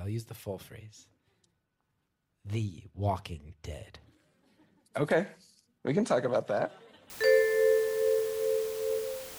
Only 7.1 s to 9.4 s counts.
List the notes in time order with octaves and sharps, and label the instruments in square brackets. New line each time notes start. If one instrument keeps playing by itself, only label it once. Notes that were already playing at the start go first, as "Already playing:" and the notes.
[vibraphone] A4 C5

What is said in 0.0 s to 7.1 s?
I'll use the full phrase. The Walking Dead. Okay. We can talk about that.